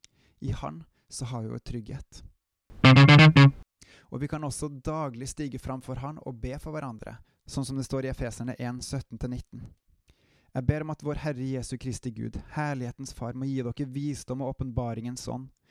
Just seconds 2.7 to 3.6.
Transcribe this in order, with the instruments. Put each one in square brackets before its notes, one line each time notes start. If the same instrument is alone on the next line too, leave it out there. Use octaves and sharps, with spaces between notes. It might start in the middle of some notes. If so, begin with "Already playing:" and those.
[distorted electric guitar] C3
C#3
D3
D#3
C#3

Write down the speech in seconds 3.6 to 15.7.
Og vi kan også daglig stige fram for Han og be for hverandre, sånn som det står i Efeserne 1, 17-19. Jeg ber om at vår Herre Jesu Kristi Gud, herlighetens Far, må gi dere visdom og åpenbaringens ånd